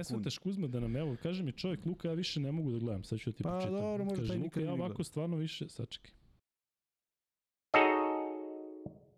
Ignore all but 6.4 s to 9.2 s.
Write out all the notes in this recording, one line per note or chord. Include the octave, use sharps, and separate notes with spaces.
D#4 F#4 G#4 A4 C#5 D#5